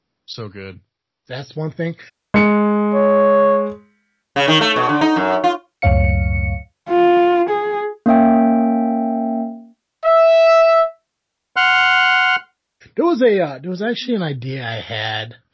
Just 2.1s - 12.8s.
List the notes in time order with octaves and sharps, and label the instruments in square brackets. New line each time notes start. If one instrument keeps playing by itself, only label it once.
[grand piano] G#3 C#7
[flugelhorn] C#5
[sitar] C#3
D#3
A3
B2
D3
D#4
F#2
F4
[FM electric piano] C#2 F#2 A2 C#5 F5 C#7
[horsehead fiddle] F4
G#4
[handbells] A#3 C#4 E5 G5
[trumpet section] E5
[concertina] F#5 C6 F6 F#6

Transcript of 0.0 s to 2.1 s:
so good. That's one thing.